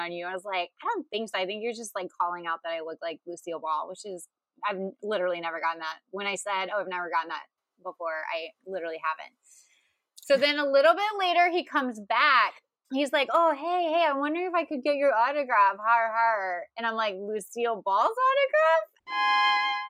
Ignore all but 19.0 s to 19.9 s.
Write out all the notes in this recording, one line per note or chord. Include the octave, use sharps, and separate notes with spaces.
G#5 C6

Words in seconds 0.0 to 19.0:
on you. I was like i don't think so. I think you're just like calling out that i look like lucille ball which is i've literally never gotten that. When i said oh i've never gotten that before i literally haven't. So then a little bit later he comes back he's like, "Oh, hey, hey, I wonder if I could get your autograph." Har har. And I'm like, "Lucille Ball's autograph?"